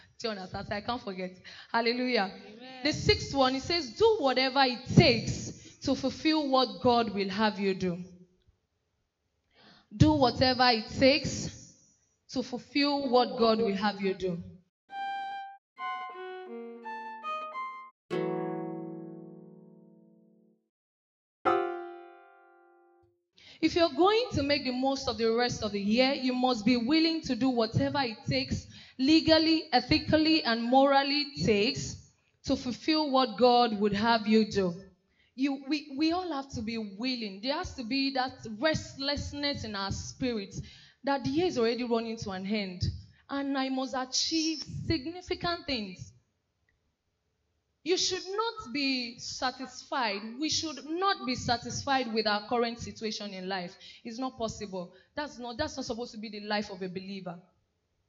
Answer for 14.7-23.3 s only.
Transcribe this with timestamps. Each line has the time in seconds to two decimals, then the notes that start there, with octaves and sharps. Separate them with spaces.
14.92 G5
15.78 F#5 C6
16.12 F#4
16.49 A#3
16.84 A5
17.23 D#5
17.54 C6
18.11 E3 F#3 A3
21.45 F4 G4 C5 F#5 D#6 E6